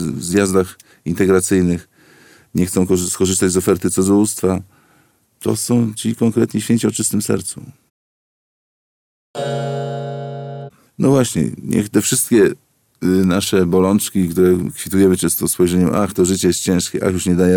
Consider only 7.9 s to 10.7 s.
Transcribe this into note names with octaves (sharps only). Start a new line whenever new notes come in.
A#2 C#3